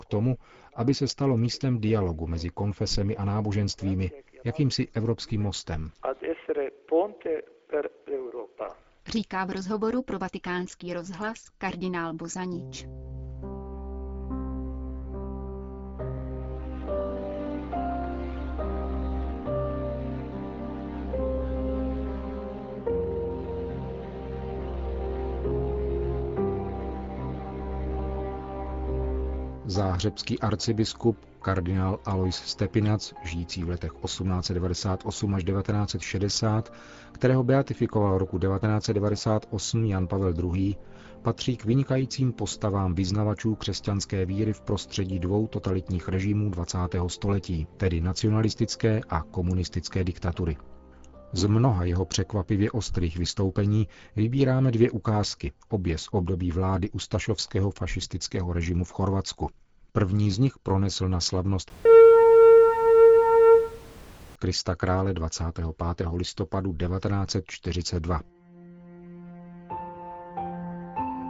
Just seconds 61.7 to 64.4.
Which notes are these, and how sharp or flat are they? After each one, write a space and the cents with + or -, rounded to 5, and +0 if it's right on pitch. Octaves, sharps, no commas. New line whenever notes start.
A#4 -40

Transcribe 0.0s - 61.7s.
k tomu, aby se stalo místem dialogu mezi konfesemi a náboženstvími, jakýmsi evropským mostem. Říká v rozhovoru pro vatikánský rozhlas kardinál Bozanič. Záhřebský arcibiskup kardinál Alois Stepinac, žijící v letech 1898 až 1960, kterého beatifikoval roku 1998 Jan Pavel II., patří k vynikajícím postavám vyznavačů křesťanské víry v prostředí dvou totalitních režimů 20. století, tedy nacionalistické a komunistické diktatury. Z mnoha jeho překvapivě ostrých vystoupení vybíráme dvě ukázky, obě z období vlády ustašovského fašistického režimu v Chorvatsku. První z nich pronesl na slavnost